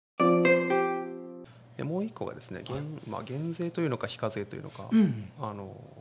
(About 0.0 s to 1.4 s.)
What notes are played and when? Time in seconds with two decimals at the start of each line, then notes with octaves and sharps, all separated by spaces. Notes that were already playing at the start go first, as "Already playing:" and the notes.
0.20 F3 C4 F4 D5
0.45 C5
0.70 G4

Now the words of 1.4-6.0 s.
でもう一個がですね減,、まあ、減税というのか非課税というのか、うんあの